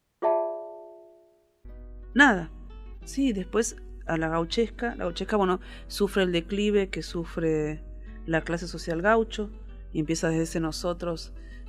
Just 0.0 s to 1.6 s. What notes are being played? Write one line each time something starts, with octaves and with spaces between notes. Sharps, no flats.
F4 G#4 D5 E5 F#5 A5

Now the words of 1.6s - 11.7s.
nada. Sí, después a la gauchesca. La gauchesca, bueno, sufre el declive que sufre la clase social gaucho y empieza desde ese nosotros...